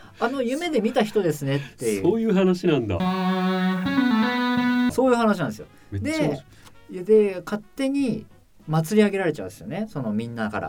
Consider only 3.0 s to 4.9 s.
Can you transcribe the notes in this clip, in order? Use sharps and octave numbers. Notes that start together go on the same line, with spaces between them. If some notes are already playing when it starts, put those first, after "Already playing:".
Already playing: F#3
C#4
B3
A3
B3
B3